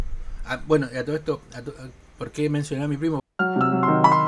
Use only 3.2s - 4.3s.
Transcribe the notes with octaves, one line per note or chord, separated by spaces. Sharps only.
F#3 F6
C3 E6
F#3
D#3 C6
B5
C6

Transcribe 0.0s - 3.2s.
Ah, bueno, y a todo esto, a to- a- ¿por qué mencioné a mi primo?